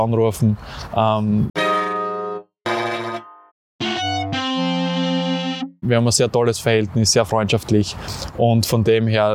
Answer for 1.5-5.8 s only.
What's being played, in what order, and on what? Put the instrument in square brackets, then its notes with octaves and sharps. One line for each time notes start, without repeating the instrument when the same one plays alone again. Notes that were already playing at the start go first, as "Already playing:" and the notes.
[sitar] G#2 F#3 D#5
A2
[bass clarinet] A3 [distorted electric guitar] F4 F#4
[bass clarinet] G2 [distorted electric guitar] F#5
[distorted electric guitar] C4
[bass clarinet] F3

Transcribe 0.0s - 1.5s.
anrufen. Ähm,